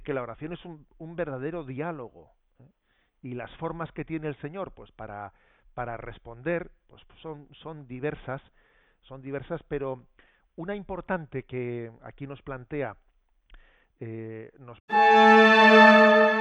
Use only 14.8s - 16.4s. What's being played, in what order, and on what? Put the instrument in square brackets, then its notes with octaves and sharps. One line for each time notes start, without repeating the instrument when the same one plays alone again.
[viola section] A3 A4 A5 [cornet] G#5
[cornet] D#5